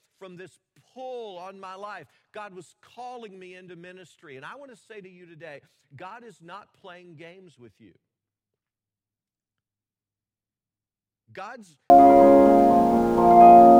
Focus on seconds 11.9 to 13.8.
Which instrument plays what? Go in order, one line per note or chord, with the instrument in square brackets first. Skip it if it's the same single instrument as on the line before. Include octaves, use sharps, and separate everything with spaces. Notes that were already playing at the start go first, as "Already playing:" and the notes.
Already playing: [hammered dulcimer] G#3 C#4 F4
C#3 G#4
A#4
G#3 D#4 G#4
A#2
F3 A#3
A#2
F3 A#3
F5
C#3 D#5 G#5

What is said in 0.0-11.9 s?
from this pull on my life. God was calling me into ministry. And I want to say to you today, God is not playing games with you. God's